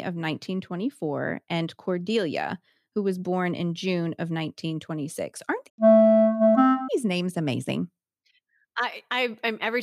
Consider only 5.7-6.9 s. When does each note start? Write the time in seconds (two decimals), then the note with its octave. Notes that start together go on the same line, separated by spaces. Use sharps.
5.81 A3
6.38 A3
6.57 C4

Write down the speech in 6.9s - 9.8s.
these names amazing? I, I, I'm every